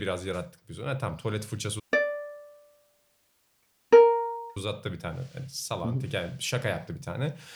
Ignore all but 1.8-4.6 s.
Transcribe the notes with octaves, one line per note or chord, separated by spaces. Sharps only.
D5
A#4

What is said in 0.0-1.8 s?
biraz yarattık biz onu. Ha, tamam tuvalet fırçası